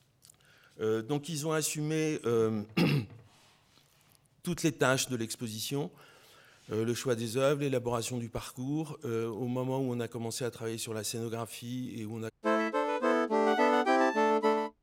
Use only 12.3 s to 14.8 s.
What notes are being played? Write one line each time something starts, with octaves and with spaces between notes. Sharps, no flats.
A3 E4 A4 C5
E5
D4 A4 C5
B4
B3 E4 A4 C5
A3 D4 G4
F#5
B3 D4 A4 E5
F#5
C4 E4 G4 G5
A5
A3 D4 A4
A3 D4 A4 B5
B5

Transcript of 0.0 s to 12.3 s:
Euh, donc ils ont assumé euh, toutes les tâches de l'exposition, euh, le choix des œuvres, l'élaboration du parcours. au moment où on a commencé à travailler sur la scénographie et où on a